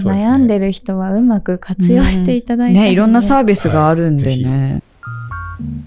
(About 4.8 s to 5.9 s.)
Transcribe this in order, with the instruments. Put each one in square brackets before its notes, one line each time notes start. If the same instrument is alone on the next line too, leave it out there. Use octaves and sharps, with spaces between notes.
[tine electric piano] A#2 D#6 F6
G#1 F2 C#6 F6 G6
D#2 D3 G#3 A#3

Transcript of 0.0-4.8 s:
悩んでる人はうまく活用していただいて、ね、いろんなサービスがあるんではいぜね。